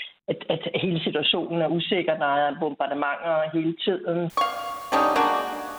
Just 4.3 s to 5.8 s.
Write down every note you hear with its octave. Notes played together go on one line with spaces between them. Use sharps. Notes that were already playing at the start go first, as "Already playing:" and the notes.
F5 C#6
D3 G3 C#4 D#4
G#3 A#3 D4 F#4